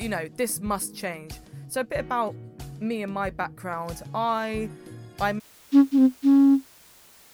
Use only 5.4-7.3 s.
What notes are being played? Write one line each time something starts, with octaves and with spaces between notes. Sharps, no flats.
C#4
C#4
C4
C#4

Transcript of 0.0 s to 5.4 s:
you know, this must change. So a bit about me and my background. I, I'm